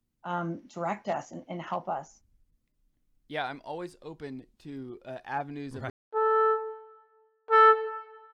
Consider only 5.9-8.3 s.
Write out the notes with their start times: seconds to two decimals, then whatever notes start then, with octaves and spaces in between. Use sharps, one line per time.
6.14 A4
7.50 A4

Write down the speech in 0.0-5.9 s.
um, direct us and, and help us. Yeah, I'm always open to uh, avenues of Right.